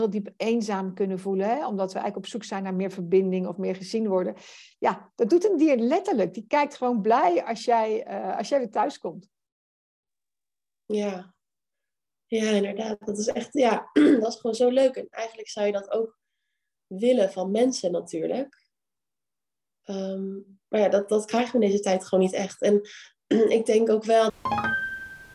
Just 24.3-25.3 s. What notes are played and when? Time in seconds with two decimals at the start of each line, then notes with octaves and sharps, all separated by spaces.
24.45 C6
24.52 G#5
24.58 D#6
24.64 G6